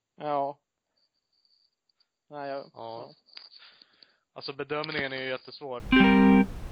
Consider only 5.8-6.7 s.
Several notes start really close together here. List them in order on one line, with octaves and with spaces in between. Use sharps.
C4 G4 G3 A#4